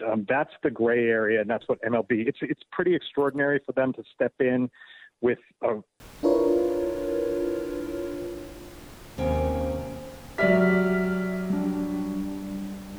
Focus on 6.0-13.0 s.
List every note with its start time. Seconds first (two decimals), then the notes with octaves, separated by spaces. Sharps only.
6.23 D4 E4 F4 A#4 B4 C#5
9.18 D#2 C3 C#4 G5
10.38 F#3 G4 D5 E5 F6 B6
11.50 G3 D4